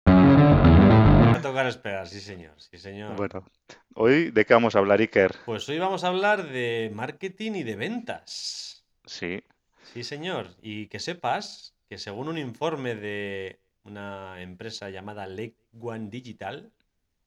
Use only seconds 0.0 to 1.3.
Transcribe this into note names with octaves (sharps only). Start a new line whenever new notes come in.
F#2
C#3
D3
F#1
E2
G2
A2
G1
A#2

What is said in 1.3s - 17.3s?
a tocar esperar, sí señor, sí señor. Bueno, hoy, ¿de qué vamos a hablar, Iker? Pues hoy vamos a hablar de marketing y de ventas. Sí, Sí, señor. Y que sepas que según un informe de una empresa llamada Lake One Digital,